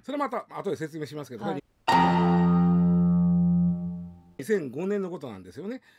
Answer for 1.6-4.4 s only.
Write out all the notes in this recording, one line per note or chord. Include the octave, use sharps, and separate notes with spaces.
F2 A#5